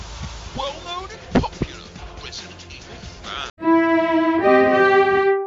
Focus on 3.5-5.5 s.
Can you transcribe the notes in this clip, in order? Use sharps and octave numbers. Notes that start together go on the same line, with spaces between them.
E4
C4 G4 D#5
G4